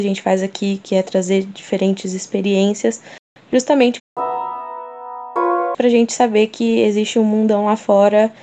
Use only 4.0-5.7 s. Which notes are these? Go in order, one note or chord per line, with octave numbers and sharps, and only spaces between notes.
B3 E5 A#5
F4 B4 C#5